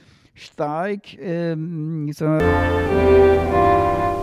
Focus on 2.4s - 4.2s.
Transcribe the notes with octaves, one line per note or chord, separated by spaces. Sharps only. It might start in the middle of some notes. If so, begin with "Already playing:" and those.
Already playing: F2 D3 F3 A4
E2 C3 G3 G4
G2 E3 G3 F4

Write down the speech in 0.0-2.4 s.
stark ähm,